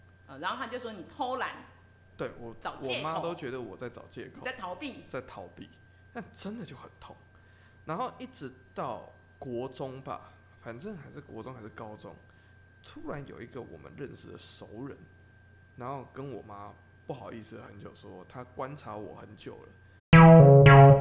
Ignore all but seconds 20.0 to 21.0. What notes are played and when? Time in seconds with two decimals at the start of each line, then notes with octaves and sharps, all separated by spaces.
20.13 E3
20.40 C#3
20.66 C#3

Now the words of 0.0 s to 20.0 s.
然后她就说你偷懒。对我，找。我妈都觉得我在找借口，在逃避，在逃避。但真的就很痛。然后一直到国中吧，反正还是国中还是高中，突然有一个我们认识的熟人，然后跟我妈。不好意思，很久说他观察我很久了，